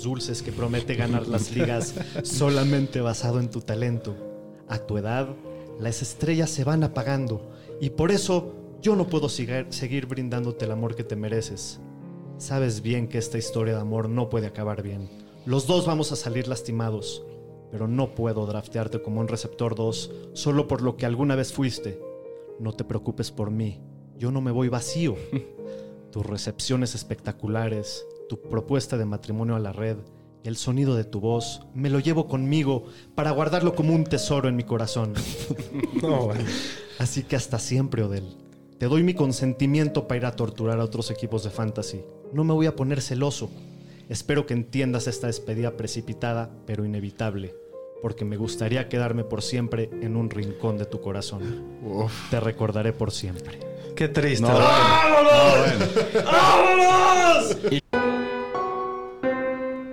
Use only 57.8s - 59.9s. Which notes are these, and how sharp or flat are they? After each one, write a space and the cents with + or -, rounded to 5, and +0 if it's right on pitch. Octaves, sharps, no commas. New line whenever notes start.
B3 +0 G4 +40 B4 +0
F#4 +30 C#6 -5
C4 -15 C5 +0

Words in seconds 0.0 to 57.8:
dulces que promete ganar las ligas solamente basado en tu talento. A tu edad, las estrellas se van apagando y por eso yo no puedo seguir, seguir brindándote el amor que te mereces. Sabes bien que esta historia de amor no puede acabar bien. Los dos vamos a salir lastimados, pero no puedo draftearte como un receptor 2 solo por lo que alguna vez fuiste. No te preocupes por mí, yo no me voy vacío. Tus recepciones espectaculares, tu propuesta de matrimonio a la red, el sonido de tu voz, me lo llevo conmigo para guardarlo como un tesoro en mi corazón. No, bueno. Así que hasta siempre, Odell. Te doy mi consentimiento para ir a torturar a otros equipos de fantasy. No me voy a poner celoso. Espero que entiendas esta despedida precipitada, pero inevitable, porque me gustaría quedarme por siempre en un rincón de tu corazón. Uf. Te recordaré por siempre. Qué triste. No, Daniel. Y